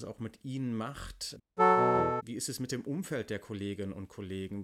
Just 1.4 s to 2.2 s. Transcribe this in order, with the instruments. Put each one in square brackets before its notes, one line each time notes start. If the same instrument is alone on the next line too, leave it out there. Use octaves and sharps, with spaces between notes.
[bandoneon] F#3 A4
B2
E2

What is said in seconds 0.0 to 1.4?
auch mit ihnen macht.